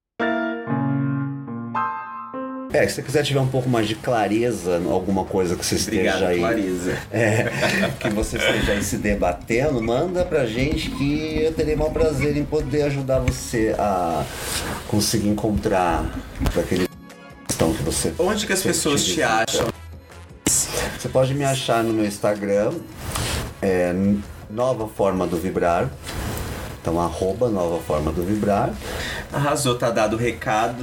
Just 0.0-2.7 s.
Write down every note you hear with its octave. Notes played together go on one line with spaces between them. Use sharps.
A#3 E4 F6 A6
A#2 C#3
A#2
A5 C6 D#6 E6 G6
C4